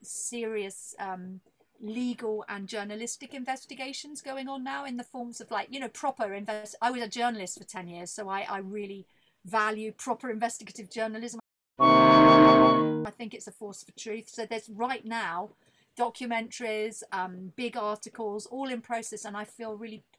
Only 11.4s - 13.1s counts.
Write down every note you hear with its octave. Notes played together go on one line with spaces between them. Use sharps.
C3 D#3 A#3 B4 C#6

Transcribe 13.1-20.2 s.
I think it's a force for truth. So there's right now documentaries, um, big articles, all in process, and I feel really